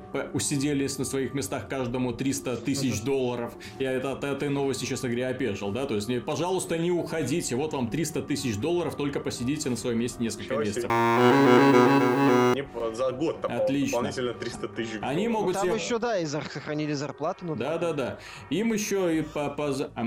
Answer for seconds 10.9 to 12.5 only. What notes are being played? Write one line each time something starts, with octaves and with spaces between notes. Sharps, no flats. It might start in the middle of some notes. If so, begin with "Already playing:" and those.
Already playing: A#2
B2
C#3
B2
C#3
B2
C#3
B2
C#3
B2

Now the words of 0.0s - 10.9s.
усиделись на своих местах каждому 300 тысяч долларов. Я это, от этой новости, честно говоря, опешил, да, то есть, не, пожалуйста, не уходите, вот вам 300 тысяч долларов, только посидите на своем месте несколько Еще месяцев.